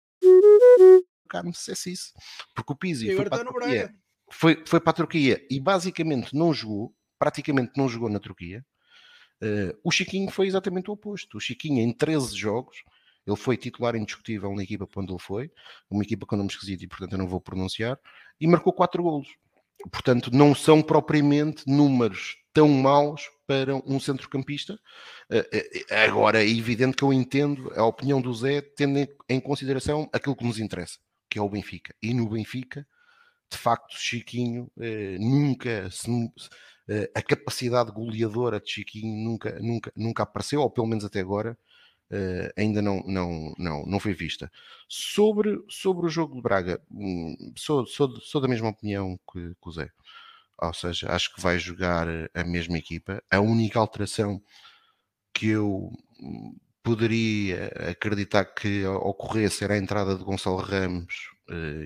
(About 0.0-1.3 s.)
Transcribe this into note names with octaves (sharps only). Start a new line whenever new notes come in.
F#4
G#4
B4
F#4